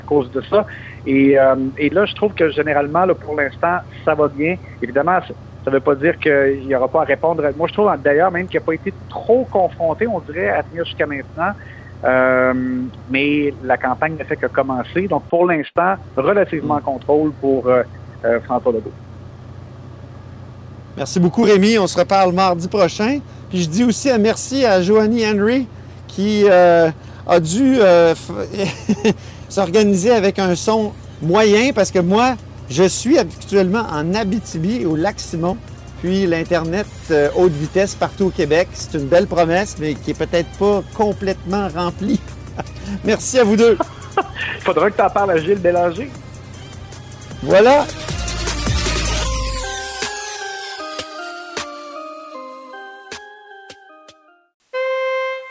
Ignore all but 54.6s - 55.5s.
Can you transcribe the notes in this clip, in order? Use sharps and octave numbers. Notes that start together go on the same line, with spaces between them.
C5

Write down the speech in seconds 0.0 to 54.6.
cause de ça. Et, euh, et là, je trouve que généralement, là, pour l'instant, ça va bien. Évidemment, ça ne veut pas dire qu'il n'y aura pas à répondre. Moi, je trouve d'ailleurs même qu'il n'a pas été trop confronté, on dirait, à tenir jusqu'à maintenant. Euh, mais la campagne ne fait que commencer. Donc, pour l'instant, relativement en contrôle pour euh, euh, François Legault. Merci beaucoup, Rémi. On se reparle mardi prochain. Puis je dis aussi un merci à Joanie Henry qui a dû s'organiser avec un son moyen parce que moi, je suis habituellement en Abitibi au lac Simon puis l'Internet euh, haute vitesse partout au Québec. C'est une belle promesse, mais qui est peut-être pas complètement remplie. Merci à vous deux. Il faudra que tu en parles à Gilles Bélanger. Voilà.